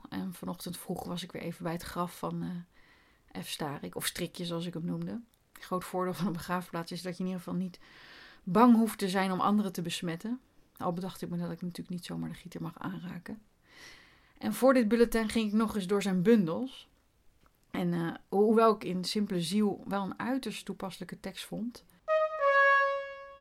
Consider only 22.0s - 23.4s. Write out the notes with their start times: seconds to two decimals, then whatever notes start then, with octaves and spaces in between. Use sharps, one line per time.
22.08 D#5
22.40 C#5